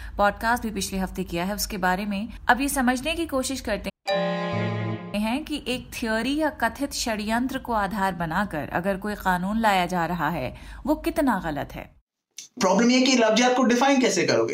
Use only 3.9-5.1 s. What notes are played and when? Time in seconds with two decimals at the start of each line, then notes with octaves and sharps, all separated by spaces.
4.08 F3 G#3 D5 G5
4.53 A2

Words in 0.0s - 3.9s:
पॉडकास्ट भी पिछले हफ़्ते किया है, उसके बारे में अब ये समझने की कोशिश करते